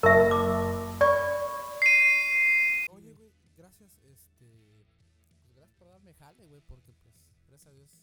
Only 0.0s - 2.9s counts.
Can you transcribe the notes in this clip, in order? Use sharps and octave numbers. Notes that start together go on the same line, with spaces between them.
F#1 A#4 E5 A5 C#6
D6
D5 B5 C#6
C7 D#7